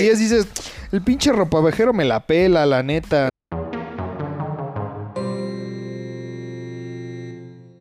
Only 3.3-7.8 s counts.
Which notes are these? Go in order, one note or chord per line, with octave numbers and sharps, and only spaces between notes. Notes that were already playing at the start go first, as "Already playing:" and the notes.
E2
A#3
F#2
D3
D#3
C#3
G#2
F2 B2 G3 C5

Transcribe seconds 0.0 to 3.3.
10 dices, el pinche ropavejero me la pela, la neta.